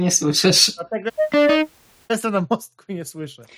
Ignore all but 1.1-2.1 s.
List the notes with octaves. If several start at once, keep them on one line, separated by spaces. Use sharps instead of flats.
D#5
D4 D5
D#4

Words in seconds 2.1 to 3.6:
jestem na mostku i nie słyszę.